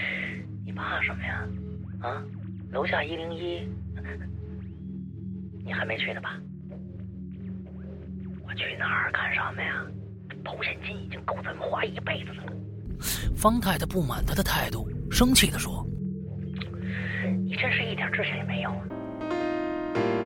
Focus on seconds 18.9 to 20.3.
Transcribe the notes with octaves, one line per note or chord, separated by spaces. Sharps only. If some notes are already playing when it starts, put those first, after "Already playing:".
Already playing: A2 G3 C4 D#4
D#4
F4
D#4
A2 G3 A#3 F4